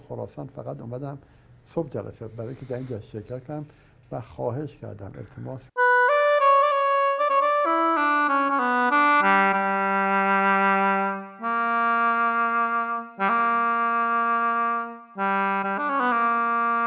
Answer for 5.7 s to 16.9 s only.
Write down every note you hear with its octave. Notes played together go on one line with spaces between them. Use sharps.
B4
D5
C#5
D5
C#5
D5
C#5
D5
E4
D4
C#4
C#4
B3
D4
G3
G3
A#3
G3
A#3
G3
G3
D4
C#4
B3
A#3